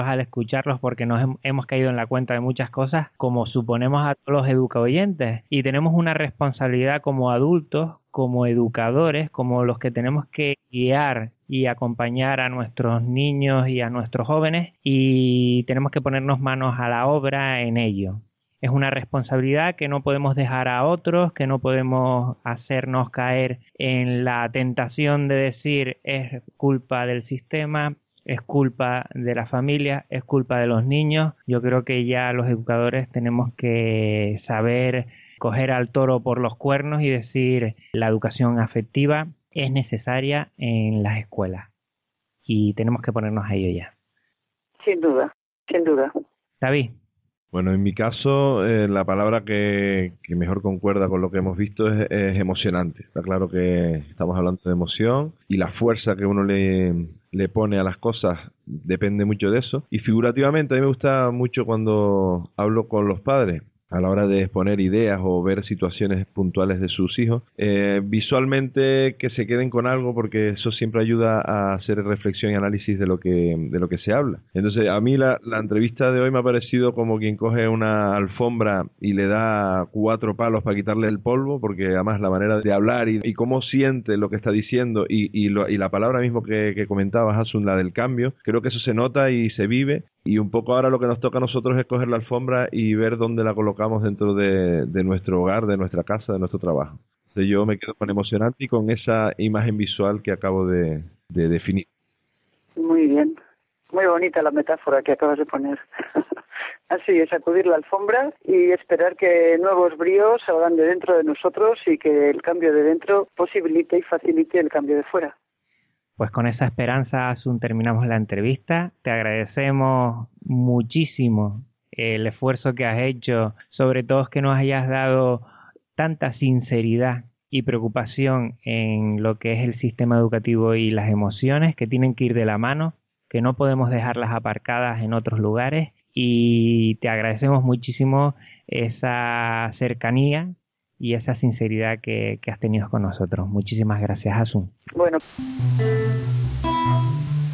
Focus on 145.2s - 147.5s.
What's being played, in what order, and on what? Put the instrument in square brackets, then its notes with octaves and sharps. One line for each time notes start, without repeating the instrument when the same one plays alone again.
[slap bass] C4
B2
[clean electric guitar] A3 [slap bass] C4
[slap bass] B2
B2
C2
[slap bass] B3 [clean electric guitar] E4
[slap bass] B2
D3
D3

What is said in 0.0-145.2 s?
al escucharlos porque nos hemos caído en la cuenta de muchas cosas como suponemos a todos los educaoyentes y tenemos una responsabilidad como adultos, como educadores, como los que tenemos que guiar y acompañar a nuestros niños y a nuestros jóvenes y tenemos que ponernos manos a la obra en ello es una responsabilidad que no podemos dejar a otros, que no podemos hacernos caer en la tentación de decir es culpa del sistema, es culpa de la familia, es culpa de los niños. Yo creo que ya los educadores tenemos que saber coger al toro por los cuernos y decir la educación afectiva es necesaria en las escuelas y tenemos que ponernos a ello ya. Sin duda, sin duda. David. Bueno, en mi caso, eh, la palabra que, mejor concuerda con lo que hemos visto es, emocionante. Está claro que estamos hablando de emoción y la fuerza que uno le, le pone a las cosas depende mucho de eso. Y figurativamente, a mí me gusta mucho cuando hablo con los padres a la hora de exponer ideas o ver situaciones puntuales de sus hijos, eh, visualmente que se queden con algo porque eso siempre ayuda a hacer reflexión y análisis de lo que, de lo que se habla. Entonces, a mí la, la entrevista de hoy me ha parecido como quien coge una alfombra y le da cuatro palos para quitarle el polvo, porque además la manera de hablar y, cómo siente lo que está diciendo y, y, y la palabra mismo que, que comentabas, Asun, la del cambio, creo que eso se nota y se vive y un poco ahora lo que nos toca a nosotros es coger la alfombra y ver dónde la colocamos dentro de, nuestro hogar, de nuestra casa, de nuestro trabajo. Entonces yo me quedo con emocionante y con esa imagen visual que acabo de, definir. Muy bien, muy bonita la metáfora que acabas de poner. Así es, sacudir la alfombra y esperar que nuevos bríos salgan de dentro de nosotros y que el cambio de dentro posibilite y facilite el cambio de fuera. Pues con esa esperanza, Asun, terminamos la entrevista. Te agradecemos muchísimo el esfuerzo que has hecho, sobre todo que nos hayas dado tanta sinceridad y preocupación en lo que es el sistema educativo y las emociones que tienen que ir de la mano, que no podemos dejarlas aparcadas en otros lugares y te agradecemos muchísimo esa cercanía y esa sinceridad que, has tenido con nosotros. Muchísimas gracias, Asun. Bueno,